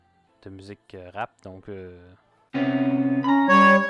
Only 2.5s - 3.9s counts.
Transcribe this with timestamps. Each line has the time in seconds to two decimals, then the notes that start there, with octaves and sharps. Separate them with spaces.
2.54 C3 B3 C#4
3.24 C#4 A#5 B5
3.49 G3 C#5